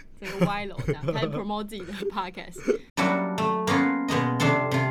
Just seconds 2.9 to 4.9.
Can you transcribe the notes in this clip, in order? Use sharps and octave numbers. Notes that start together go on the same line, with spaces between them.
F#3 G3 A#3 D4 E4 F#4
A3
A#3 B3 C#4 F4
B2 G#3 A#3 D#5
F2 C3 D4 A4 C6
C3 F4